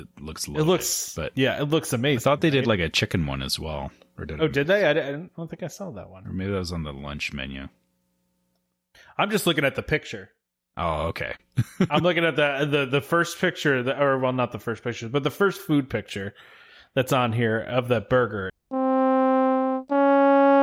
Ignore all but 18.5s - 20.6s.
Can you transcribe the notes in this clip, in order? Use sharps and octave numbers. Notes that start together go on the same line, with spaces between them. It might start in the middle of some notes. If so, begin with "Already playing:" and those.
C4
C#4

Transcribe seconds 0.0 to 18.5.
it looks a It looks, bit, but yeah, it looks amazing. I thought they did like a chicken one as well. Or did Oh, did they? I, I don't think I saw that one. or maybe that was on the lunch menu. I'm just looking at the picture. Oh, okay. I'm looking at the the the first picture, that, or well, not the first picture, but the first food picture that's on here of that burger.